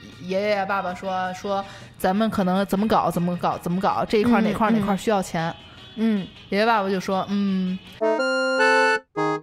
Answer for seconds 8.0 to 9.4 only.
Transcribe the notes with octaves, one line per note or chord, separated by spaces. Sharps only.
A3 D#4
C4 F6
A4 A5 F#6
D#3 G#4